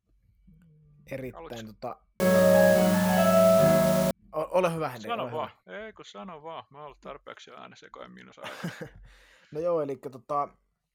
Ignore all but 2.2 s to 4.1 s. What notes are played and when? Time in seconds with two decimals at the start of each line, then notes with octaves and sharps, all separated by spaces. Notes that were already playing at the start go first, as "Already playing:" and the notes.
Already playing: G#2 F#3 A4 C#5
2.35 D#5
2.55 G#5
2.75 G#2 F#3 F#5
2.94 A5
3.02 G#5
3.09 F#5
3.17 E5
3.59 D#2 D#3 F#3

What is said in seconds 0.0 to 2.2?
Erittäin tota,